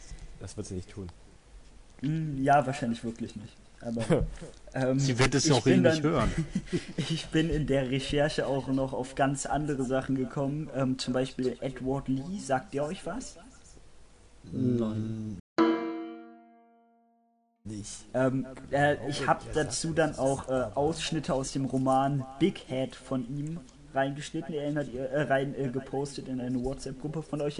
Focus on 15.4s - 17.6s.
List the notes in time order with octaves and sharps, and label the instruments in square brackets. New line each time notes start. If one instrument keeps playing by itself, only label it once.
[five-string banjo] A#3 [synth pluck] E4